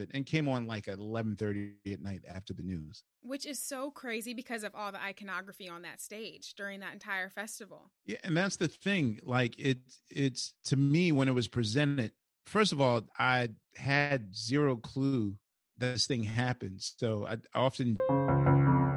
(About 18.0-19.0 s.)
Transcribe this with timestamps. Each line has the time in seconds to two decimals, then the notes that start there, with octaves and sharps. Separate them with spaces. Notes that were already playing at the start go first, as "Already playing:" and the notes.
Already playing: C5
18.09 C#3
18.28 C#2
18.46 C#2
18.67 F2